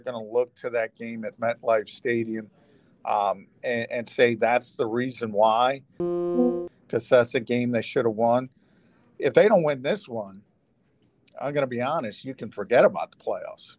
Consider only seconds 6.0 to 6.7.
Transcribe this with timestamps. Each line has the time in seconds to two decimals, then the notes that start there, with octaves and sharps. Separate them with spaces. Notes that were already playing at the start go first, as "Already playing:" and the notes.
Already playing: F3
6.36 B3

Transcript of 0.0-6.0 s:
going to look to that game at MetLife Stadium um, and, and, say that's the reason why,